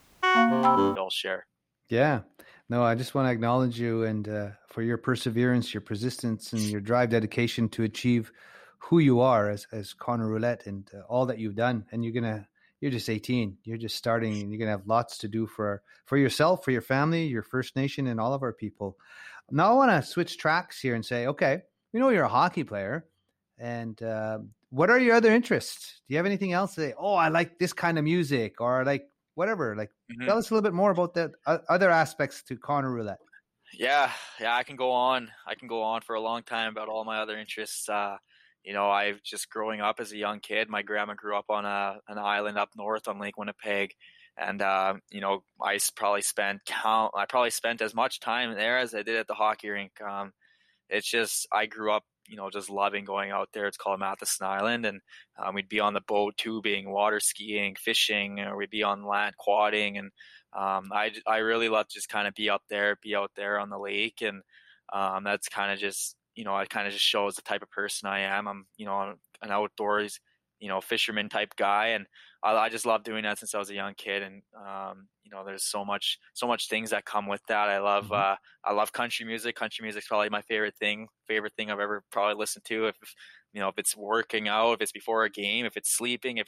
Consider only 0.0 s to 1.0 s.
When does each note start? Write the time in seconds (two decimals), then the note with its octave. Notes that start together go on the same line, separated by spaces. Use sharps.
0.23 F#4
0.35 A#3 F5
0.51 C3
0.63 G5 B5 E6
0.76 G2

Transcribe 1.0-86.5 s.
all share. Yeah, no, I just want to acknowledge you and uh, for your perseverance, your persistence, and your drive, dedication to achieve who you are as as Connor Roulette and uh, all that you've done. And you're gonna, you're just 18. You're just starting, and you're gonna have lots to do for for yourself, for your family, your First Nation, and all of our people. Now, I want to switch tracks here and say, okay, we know you're a hockey player, and uh, what are your other interests? Do you have anything else to say? Oh, I like this kind of music, or like whatever. Like, mm-hmm. tell us a little bit more about the uh, other aspects to Connor Roulette. Yeah, yeah, I can go on. I can go on for a long time about all my other interests. Uh, you know, I've just growing up as a young kid. My grandma grew up on a an island up north on Lake Winnipeg, and uh, you know, I probably spent count. I probably spent as much time there as I did at the hockey rink. Um, it's just I grew up you know, just loving going out there. It's called Matheson Island, and um, we'd be on the boat tubing, water skiing, fishing, or we'd be on land quadding, and um, I I really love just kind of be up there, be out there on the lake, and um, that's kind of just you know, it kind of just shows the type of person I am. I'm you know an outdoors you know fisherman type guy, and I, I just love doing that since I was a young kid, and um, you know, there's so much, so much things that come with that. I love, mm-hmm. uh, I love country music. Country music is probably my favorite thing, favorite thing I've ever probably listened to. If, you know, if it's working out, if it's before a game, if it's sleeping, if